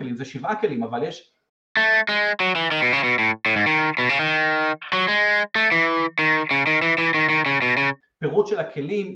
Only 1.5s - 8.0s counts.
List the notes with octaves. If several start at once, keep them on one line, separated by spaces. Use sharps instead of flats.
A3
G#3
F#3
E3
D#3
B2
C#3
B2
A2
A2
G#2
D#3
B2
C#3
D#3
F#3
G#3
A3
E3
D#3
C#3
D#3
E3
E3
D#3
D#3
C#3
B2
C#3